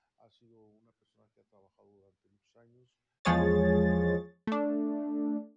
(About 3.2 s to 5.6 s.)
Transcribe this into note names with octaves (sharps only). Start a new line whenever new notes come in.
E2 F3 G#3 G#4 C#5 A6
A3 D4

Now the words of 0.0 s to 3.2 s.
ha sido una persona que ha trabajado durante muchos años,